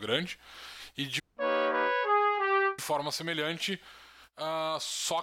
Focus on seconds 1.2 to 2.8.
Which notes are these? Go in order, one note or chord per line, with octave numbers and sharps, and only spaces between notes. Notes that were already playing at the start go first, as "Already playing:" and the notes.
A#3 D#4 G4 B4 C#5
B4 C#5
G#4
G4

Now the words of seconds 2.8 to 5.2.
forma semelhante, uh, só